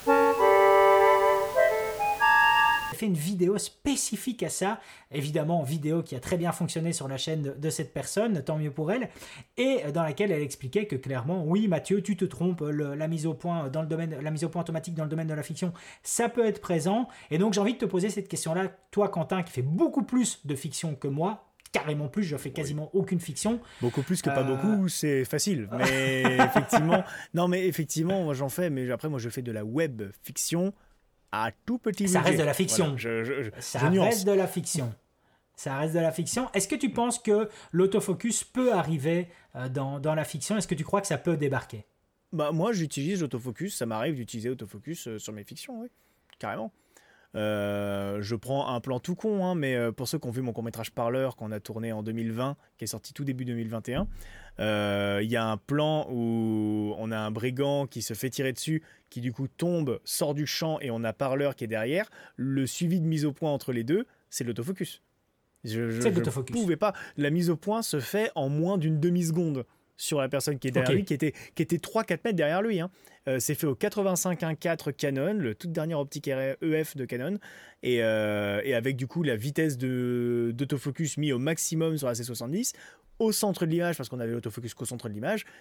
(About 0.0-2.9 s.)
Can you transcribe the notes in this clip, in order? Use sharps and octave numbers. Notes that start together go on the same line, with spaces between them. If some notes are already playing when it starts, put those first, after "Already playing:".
C#4 A#4 A5
G4 A4 D5 B5
C5 D#5 E5
A4
G#5
A5 A#5 D6 G#6